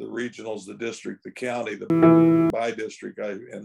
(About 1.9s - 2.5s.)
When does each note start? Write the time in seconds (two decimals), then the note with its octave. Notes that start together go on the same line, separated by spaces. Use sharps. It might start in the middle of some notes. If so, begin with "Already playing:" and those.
Already playing: E3
2.02 E3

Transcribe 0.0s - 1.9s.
regionals, the district, the county, the